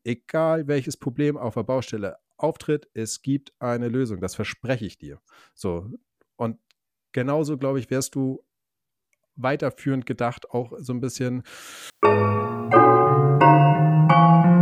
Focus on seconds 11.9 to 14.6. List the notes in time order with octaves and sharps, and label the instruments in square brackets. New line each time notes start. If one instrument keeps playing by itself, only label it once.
[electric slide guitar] G#2 [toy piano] G#4 B4 E5 A5
[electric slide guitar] A#2
[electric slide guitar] B2 [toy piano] D4 F#4 A4 C#5 F#5
[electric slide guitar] C#3
[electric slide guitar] D3 [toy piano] D#4 G4 C5 F5 A#5
[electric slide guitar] D#3
[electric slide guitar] E3 [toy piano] C5 F5 G#5 C#6
[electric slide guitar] F3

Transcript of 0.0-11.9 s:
Egal welches Problem auf der Baustelle auftritt, es gibt eine Lösung, das verspreche ich dir. So. Und genauso, glaube ich, wärst du weiterführend gedacht, auch so ein bisschen